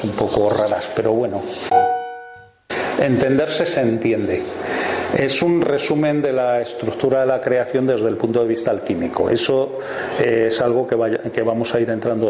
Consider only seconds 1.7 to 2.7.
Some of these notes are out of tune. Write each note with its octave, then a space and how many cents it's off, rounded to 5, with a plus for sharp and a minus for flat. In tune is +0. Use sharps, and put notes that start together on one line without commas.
A#4 +25 F#5 +0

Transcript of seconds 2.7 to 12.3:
entenderse se entiende. Es un resumen de la estructura de la creación desde el punto de vista alquímico. Eso eh, es algo que, que vamos a ir entrando